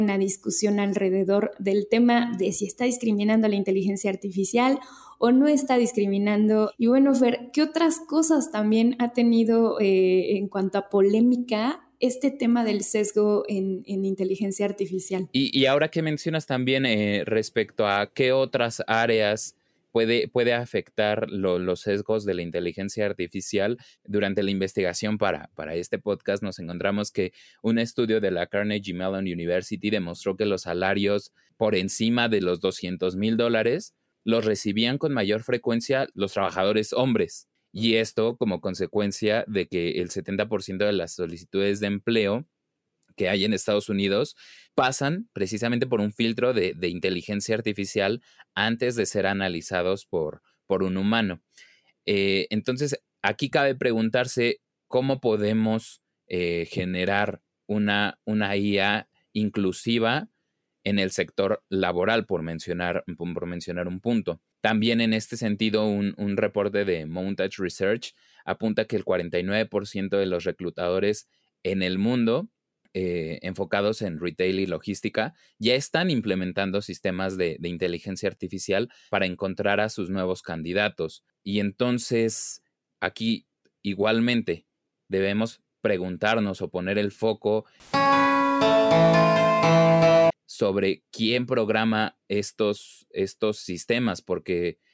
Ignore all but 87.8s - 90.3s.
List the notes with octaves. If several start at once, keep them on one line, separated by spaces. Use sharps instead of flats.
C#4
B4
A3
E3
F4
C5
E3
E3